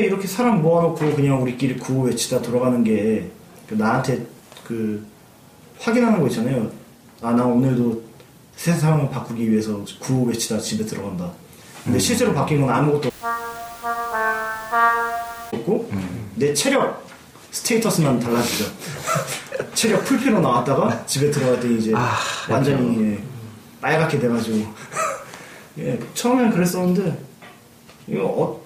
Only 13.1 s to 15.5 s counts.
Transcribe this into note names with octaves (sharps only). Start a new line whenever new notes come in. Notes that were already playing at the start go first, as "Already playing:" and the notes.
A#3
A#3
A3
A#3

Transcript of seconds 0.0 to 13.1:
이렇게 사람 모아놓고 그냥 우리끼리 구호 외치다 돌아가는 게그 나한테 그 확인하는 거 있잖아요. 아나 오늘도 세상을 바꾸기 위해서 구호 외치다 집에 들어간다. 근데 음. 실제로 바뀐 건 아무것도